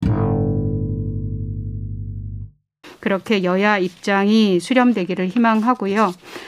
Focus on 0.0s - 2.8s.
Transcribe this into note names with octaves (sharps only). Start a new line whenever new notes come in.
G1 A2